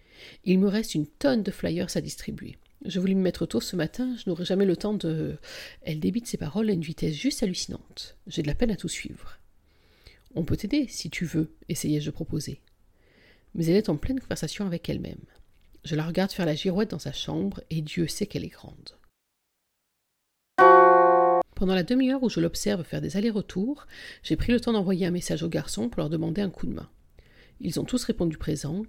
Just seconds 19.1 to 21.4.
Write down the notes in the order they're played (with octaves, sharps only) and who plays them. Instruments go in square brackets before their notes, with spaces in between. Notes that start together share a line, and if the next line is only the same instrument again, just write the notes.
[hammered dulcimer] F3 F#4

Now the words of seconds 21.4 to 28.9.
Pendant la demi-heure où je l'observe faire des allers-retours, j'ai pris le temps d'envoyer un message aux garçons pour leur demander un coup de main. Ils ont tous répondu présent.